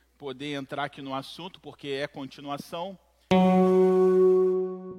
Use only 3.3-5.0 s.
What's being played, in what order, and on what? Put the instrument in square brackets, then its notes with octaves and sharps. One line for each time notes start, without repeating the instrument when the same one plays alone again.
[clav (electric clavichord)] F#3 [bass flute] F#4